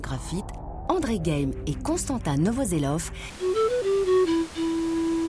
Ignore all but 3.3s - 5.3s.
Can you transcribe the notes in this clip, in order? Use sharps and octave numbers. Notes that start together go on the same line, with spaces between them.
F#4
A4
B4
G4
F#4
E4
E4